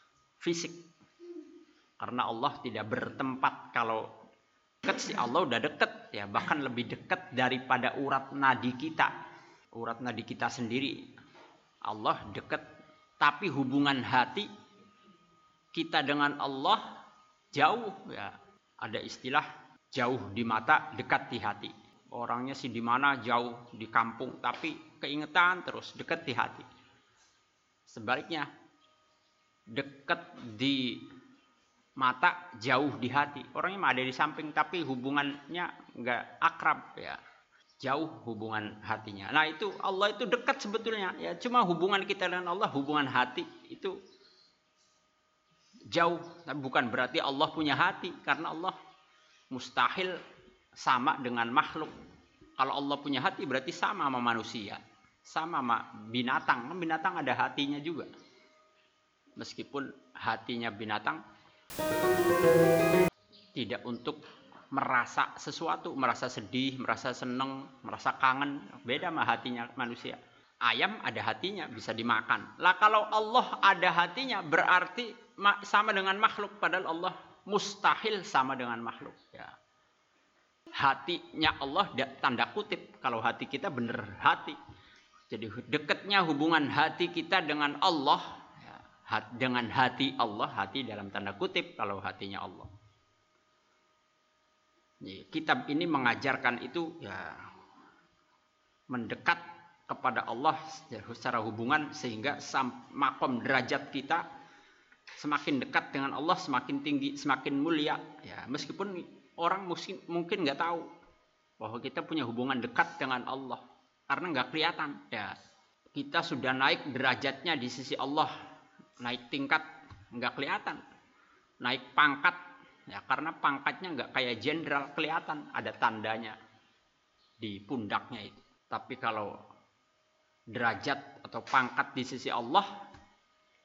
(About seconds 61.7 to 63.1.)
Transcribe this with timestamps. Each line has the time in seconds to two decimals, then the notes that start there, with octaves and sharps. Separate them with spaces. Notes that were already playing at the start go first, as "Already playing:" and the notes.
61.79 D#4
61.91 A#4
62.03 F#4
62.17 F4
62.29 C5
62.43 E3
62.62 G4
62.79 G#4
62.93 F#3